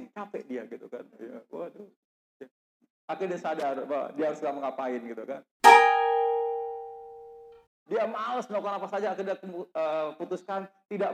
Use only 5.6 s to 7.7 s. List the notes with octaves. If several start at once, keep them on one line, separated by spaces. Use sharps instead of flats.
A#4 G5 G#5 D#6